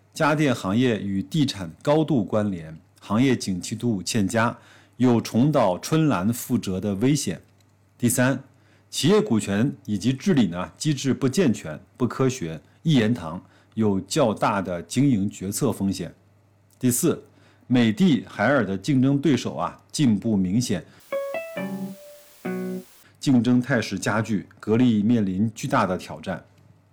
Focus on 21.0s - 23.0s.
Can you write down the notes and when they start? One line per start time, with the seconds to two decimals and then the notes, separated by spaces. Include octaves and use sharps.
21.12 C#5
21.34 E5
21.56 F#2 C#3 G3 D5
22.45 B2 F#3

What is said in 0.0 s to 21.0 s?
家电行业与地产高度关联。行业景气度欠佳，有重蹈春兰覆辙的危险。第三，企业股权以及治理呢机制不健全、不科学，一言堂，有较大的经营决策风险。第四，美的、海尔的竞争对手啊进步明显，